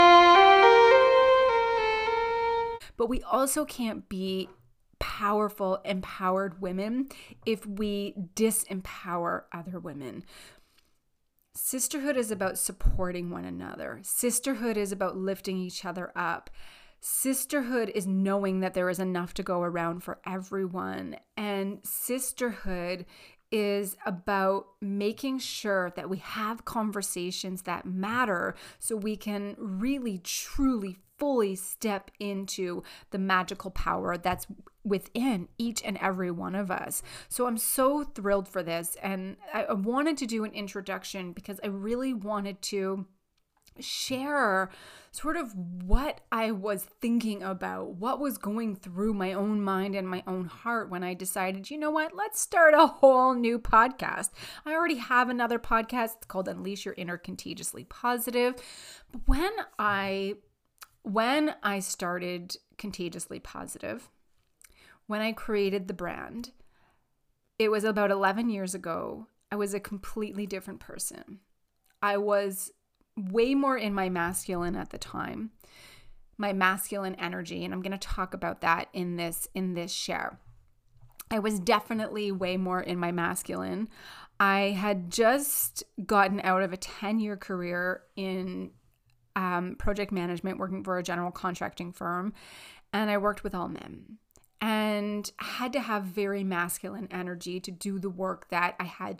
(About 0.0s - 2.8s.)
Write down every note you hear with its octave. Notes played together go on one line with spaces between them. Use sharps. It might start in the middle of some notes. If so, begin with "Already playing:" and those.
Already playing: F4
G4
A#4
C5
A#4
A4
A#4